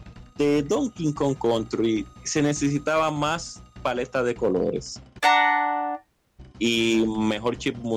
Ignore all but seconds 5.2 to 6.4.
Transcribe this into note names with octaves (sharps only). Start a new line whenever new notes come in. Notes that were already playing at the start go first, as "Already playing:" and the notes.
D4 F#5 A#5